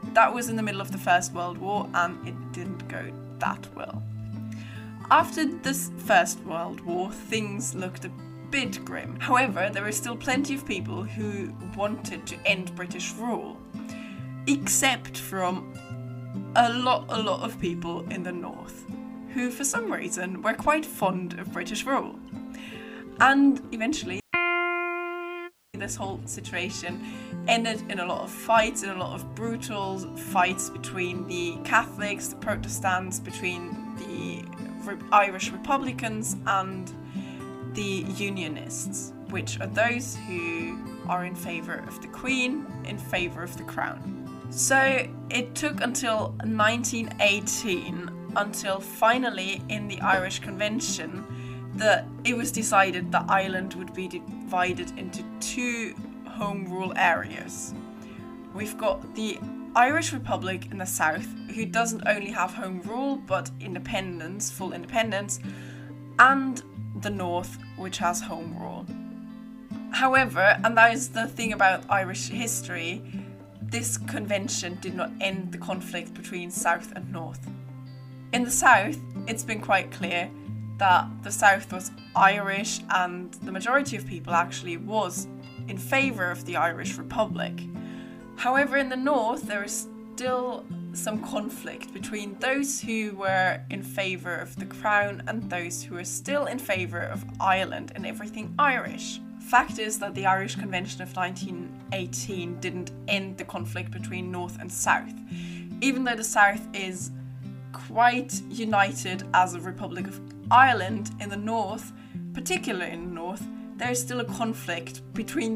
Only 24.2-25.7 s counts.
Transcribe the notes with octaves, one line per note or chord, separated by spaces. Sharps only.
F4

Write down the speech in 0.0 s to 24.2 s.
that was in the middle of the First World War and it didn't go that well. After this First World War, things looked a bit grim. However, there were still plenty of people who wanted to end British rule, except from a lot, a lot of people in the north, who for some reason were quite fond of British rule. And eventually,